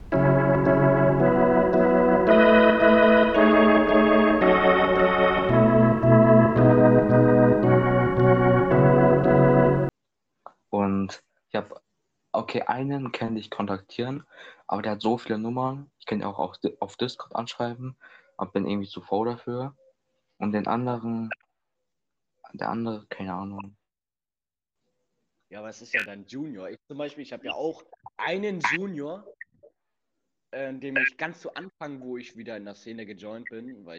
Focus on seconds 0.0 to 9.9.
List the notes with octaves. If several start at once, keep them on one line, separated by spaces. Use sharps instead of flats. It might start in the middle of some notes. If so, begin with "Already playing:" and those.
C#3 F#3 C#4 E4
C#3 F#3 C#4 E4
F#3 B3 E4
F#3 B3 E4
A3 E4 B4 D#5
A3 E4 B4 D#5
A3 D#4 G#4 C#5
A3 D#4 G#4 C#5
F#3 C#4 F#4 A4 D#5
F#3 C#4 F#4 A4 D#5
B2 A3 E4
B2 A3 E4
B2 G#3 B3 D#4
B2 G#3 B3 D#4
B2 F#3 C#4 F#4
B2 F#3 C#4 F#4
C#3 F#3 B3 E4
C#3 F#3 B3 E4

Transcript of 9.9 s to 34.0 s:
Und ich habe, okay, einen kann ich kontaktieren, aber der hat so viele Nummern. Ich kann ihn auch auf, auf Discord anschreiben, aber bin irgendwie zu faul dafür. Und den anderen, der andere, keine Ahnung. Ja, aber es ist ja dein Junior. Ich zum Beispiel, ich habe ja auch einen Junior, äh, dem ich ganz zu Anfang, wo ich wieder in der Szene gejoint bin, weil